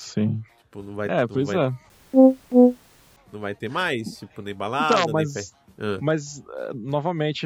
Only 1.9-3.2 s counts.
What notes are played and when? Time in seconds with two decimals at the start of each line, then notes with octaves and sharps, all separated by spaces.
2.15 C4
2.54 B3